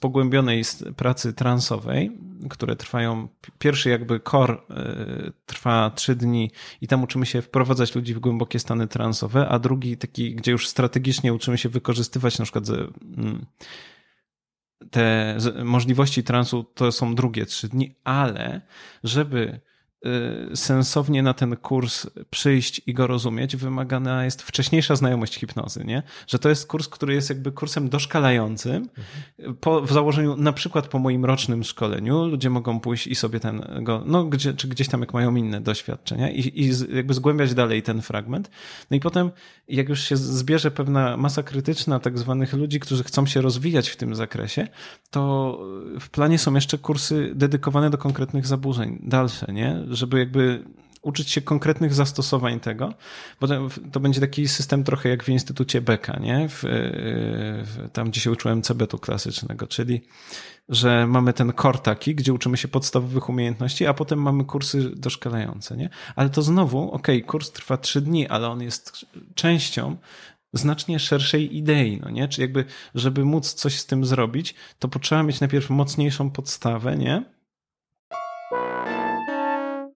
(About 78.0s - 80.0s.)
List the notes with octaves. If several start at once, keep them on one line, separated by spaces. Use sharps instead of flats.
E5 F5 C#6
B1 B4
A#3 E4 A5
C#4 D#4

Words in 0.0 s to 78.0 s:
pogłębionej pracy transowej, które trwają, pierwszy jakby core y, trwa trzy dni i tam uczymy się wprowadzać ludzi w głębokie stany transowe, a drugi taki, gdzie już strategicznie uczymy się wykorzystywać na przykład mm, te możliwości transu, to są drugie trzy dni, ale żeby sensownie na ten kurs przyjść i go rozumieć, wymagana jest wcześniejsza znajomość hipnozy, nie? Że to jest kurs, który jest jakby kursem doszkalającym. Po, w założeniu, na przykład po moim rocznym szkoleniu, ludzie mogą pójść i sobie ten, go, no gdzie, czy gdzieś tam jak mają inne doświadczenia i, i jakby zgłębiać dalej ten fragment. No i potem, jak już się zbierze pewna masa krytyczna tak zwanych ludzi, którzy chcą się rozwijać w tym zakresie, to w planie są jeszcze kursy dedykowane do konkretnych zaburzeń, dalsze, nie? Żeby jakby uczyć się konkretnych zastosowań tego, bo to będzie taki system trochę jak w Instytucie Beka, nie? W, w, tam, gdzie się uczyłem CBT-u klasycznego, czyli że mamy ten core taki, gdzie uczymy się podstawowych umiejętności, a potem mamy kursy doszkalające, nie? Ale to znowu, okej, okay, kurs trwa trzy dni, ale on jest częścią znacznie szerszej idei, no nie? Czy jakby, żeby móc coś z tym zrobić, to potrzeba mieć najpierw mocniejszą podstawę, nie?